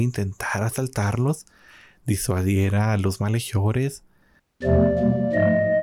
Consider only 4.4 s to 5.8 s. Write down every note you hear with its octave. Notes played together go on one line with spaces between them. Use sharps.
E2 C3 F3 A3 D5
B2 G3 A#3
G#2 F3 A3 D#5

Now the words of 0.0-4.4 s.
intentar asaltarlos, disuadiera a los malhechores